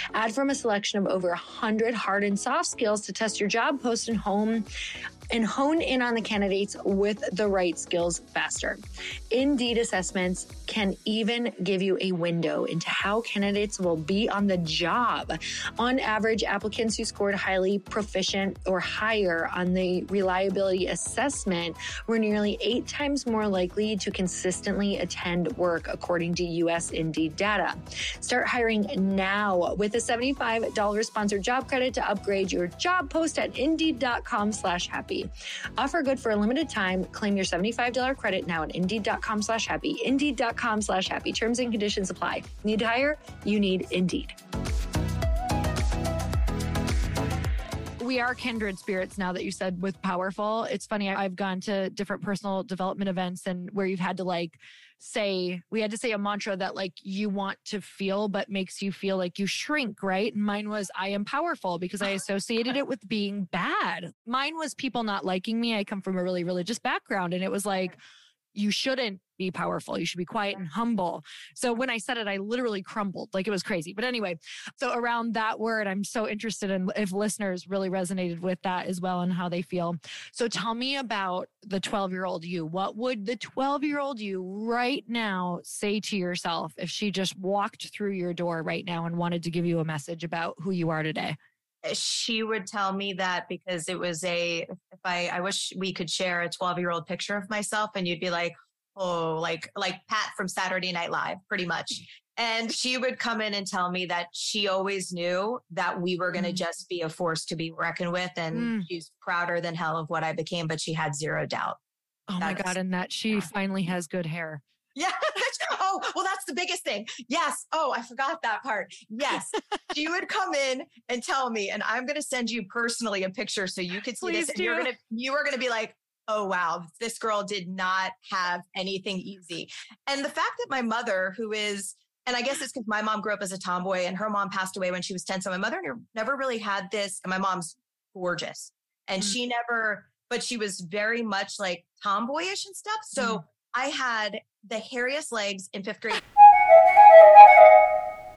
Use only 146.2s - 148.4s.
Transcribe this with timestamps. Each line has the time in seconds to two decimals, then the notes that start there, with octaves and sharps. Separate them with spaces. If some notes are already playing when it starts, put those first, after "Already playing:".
146.37 G#5
146.52 F#5
146.68 E5
146.85 F#5
146.97 G#5
147.09 E5
147.21 D#5
147.33 G#5
147.45 F#5
147.57 D#5